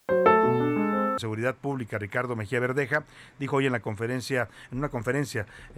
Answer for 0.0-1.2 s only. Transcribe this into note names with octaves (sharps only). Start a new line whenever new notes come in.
F#3 C5
A3 A4
B2
D4
G#3
C4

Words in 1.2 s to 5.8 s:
Seguridad Pública, Ricardo Mejía Verdeja, dijo hoy en la conferencia, en una conferencia